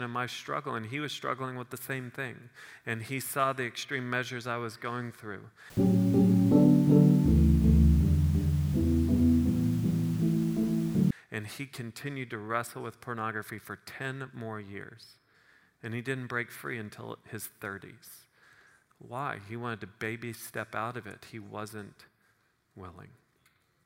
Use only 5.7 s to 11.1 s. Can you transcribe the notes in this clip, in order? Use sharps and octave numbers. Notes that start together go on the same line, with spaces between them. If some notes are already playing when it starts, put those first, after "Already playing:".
A2 F#3 C#4 G4
A2 F#3 C#4 G4
D3 F#3 B3 D4 A4
D3 F#3 B3 D4 A4
D2 C#3 E3 A3
D2 C#3 E3 A3
E2 D3 G3
E2 D3 G3
E2 C#3 G3 B3 E4
E2 C#3 G3 B3 E4
A2 E3 G3 B3
A2 E3 G3 B3
E3 A3 E4
E3 A3 E4
D3 F#3 A3